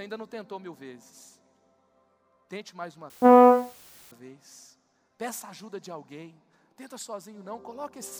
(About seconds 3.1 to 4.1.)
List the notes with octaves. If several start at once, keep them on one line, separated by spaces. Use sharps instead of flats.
B3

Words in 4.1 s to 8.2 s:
vez. Peça ajuda de alguém. Tenta sozinho não, coloque esses